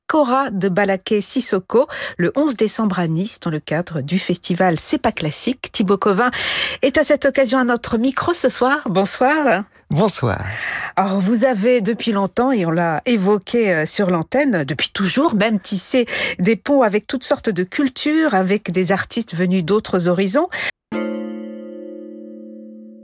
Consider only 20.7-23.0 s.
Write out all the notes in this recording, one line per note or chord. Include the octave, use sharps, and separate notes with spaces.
A3 D#4 F4 C5 C#5